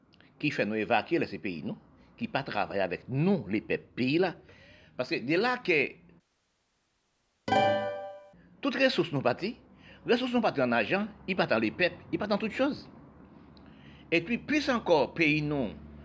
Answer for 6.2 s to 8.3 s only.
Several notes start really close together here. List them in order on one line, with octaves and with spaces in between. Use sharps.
B4 G5 D5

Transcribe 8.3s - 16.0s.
toutes les ressources nous partent, les ressources nous partent en argent, ils partent dans les peuples, ils partent dans toutes choses. Et puis, plus encore, pays non